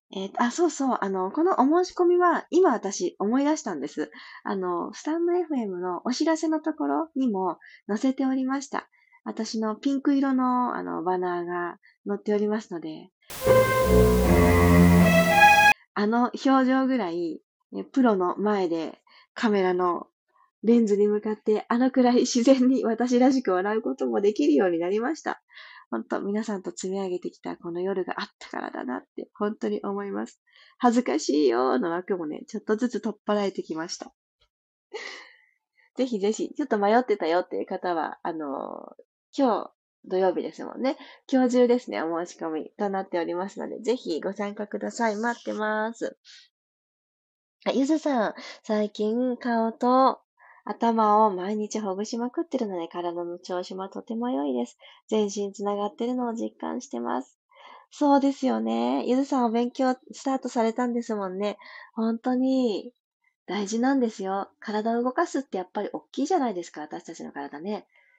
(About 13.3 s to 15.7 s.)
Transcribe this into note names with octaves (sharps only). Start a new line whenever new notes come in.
C5
B1
F2
E5
G#5